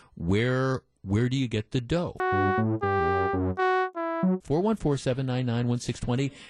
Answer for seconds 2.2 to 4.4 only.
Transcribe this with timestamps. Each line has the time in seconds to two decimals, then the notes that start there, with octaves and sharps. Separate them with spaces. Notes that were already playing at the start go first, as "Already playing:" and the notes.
Already playing: F#4
2.32 G2
2.58 A2
2.82 G2 G4
2.99 E2
3.08 F#2
3.33 F#2
3.58 F#4
3.96 E4
4.23 F#3